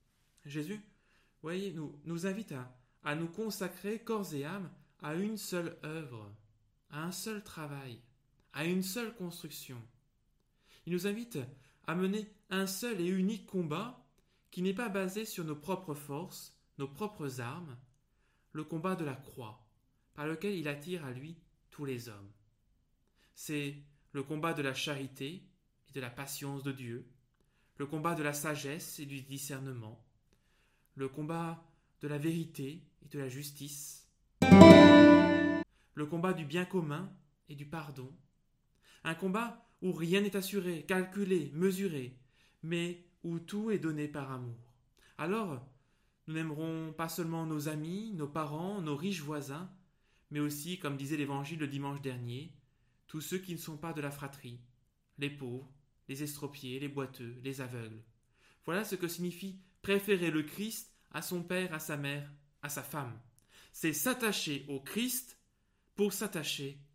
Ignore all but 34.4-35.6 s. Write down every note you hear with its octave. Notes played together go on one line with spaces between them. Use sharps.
C4
G3
E4
D4